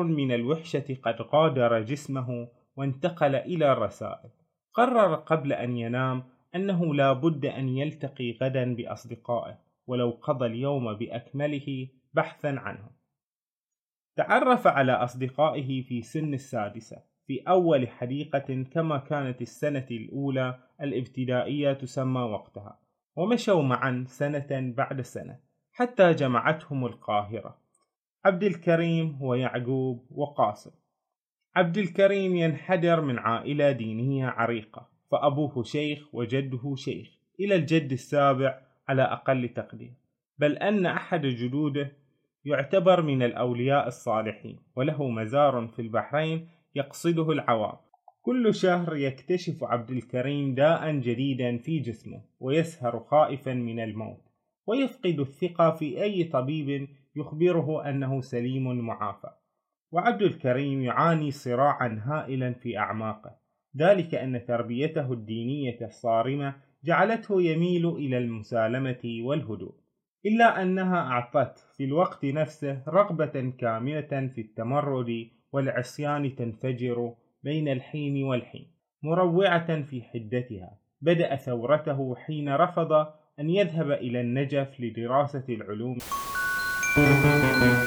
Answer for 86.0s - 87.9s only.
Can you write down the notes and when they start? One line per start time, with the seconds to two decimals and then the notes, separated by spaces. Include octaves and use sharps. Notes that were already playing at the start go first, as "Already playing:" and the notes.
86.12 C#6
86.35 F#6
86.59 F#6
86.83 D7
86.97 D3
87.06 C#3 B6
87.24 D3
87.30 F#6
87.42 C3
87.54 F#6
87.61 B2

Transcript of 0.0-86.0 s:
من الوحشة قد غادر جسمه وانتقل إلى الرسائل. قرر قبل أن ينام أنه لا بد أن يلتقي غدا بأصدقائه ولو قضى اليوم بأكمله بحثا عنهم تعرف على أصدقائه في سن السادسة في أول حديقة كما كانت السنة الأولى الابتدائية تسمى وقتها ومشوا معا سنة بعد سنة حتى جمعتهم القاهرة عبد الكريم ويعقوب وقاسم. عبد الكريم ينحدر من عائلة دينية عريقة فأبوه شيخ وجده شيخ إلى الجد السابع على أقل تقدير بل أن أحد جدوده يعتبر من الأولياء الصالحين وله مزار في البحرين يقصده العوام. كل شهر يكتشف عبد الكريم داء جديدا في جسمه ويسهر خائفا من الموت ويفقد الثقة في أي طبيب يخبره أنه سليم معافى. وعبد الكريم يعاني صراعا هائلا في أعماقه. ذلك أن تربيته الدينية الصارمة جعلته يميل إلى المسالمة والهدوء. إلا أنها أعطت في الوقت نفسه رغبة كاملة في التمرد والعصيان تنفجر بين الحين والحين مروعة في حدتها. بدأ ثورته حين رفض أن يذهب إلى النجف لدراسة العلوم